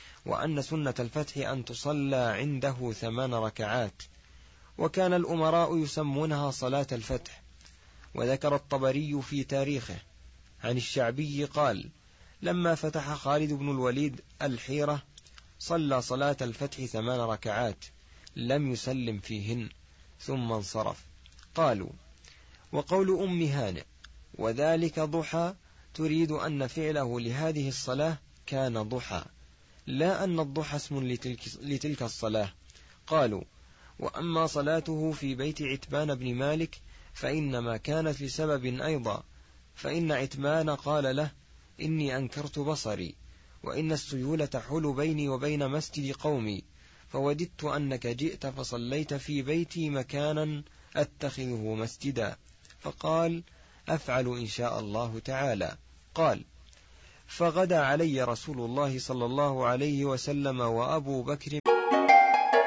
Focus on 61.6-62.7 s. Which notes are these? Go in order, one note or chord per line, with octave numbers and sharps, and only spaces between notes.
F#4 A#4 G#5
C#4 F#4 D#5
F5 G5
G#5
A#4 C#5 D5 E5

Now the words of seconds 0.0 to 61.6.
وأن سنة الفتح أن تصلى عنده ثمان ركعات وكان الأمراء يسمونها صلاة الفتح وذكر الطبري في تاريخه عن الشعبي قال لما فتح خالد بن الوليد الحيرة صلى صلاة الفتح ثمان ركعات لم يسلم فيهن ثم انصرف قالوا وقول أم هانئ وذلك ضحى تريد أن فعله لهذه الصلاة كان ضحى. لا أن الضحى اسم لتلك, لتلك الصلاة. قالوا وأما صلاته في بيت عتبان بن مالك فإنما كانت لسبب أيضا. فإن عتبان قال له إني أنكرت بصري وإن السيول تحول بيني وبين مسجد قومي فوددت أنك جئت فصليت في بيتي مكانا أتخذه مسجدا. فقال أفعل إن شاء الله تعالى. قال فغدا علي رسول الله صلى الله عليه وسلم وأبو بكر